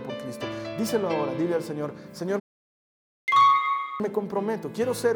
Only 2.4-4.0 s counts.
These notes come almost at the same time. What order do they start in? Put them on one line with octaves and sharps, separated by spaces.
C7 C#6 D#6 C#7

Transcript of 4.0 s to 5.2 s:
me comprometo, quiero ser